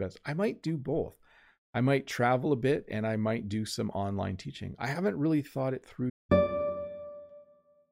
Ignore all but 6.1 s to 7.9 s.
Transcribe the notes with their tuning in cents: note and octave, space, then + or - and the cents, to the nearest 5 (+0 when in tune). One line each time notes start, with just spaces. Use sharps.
D5 -5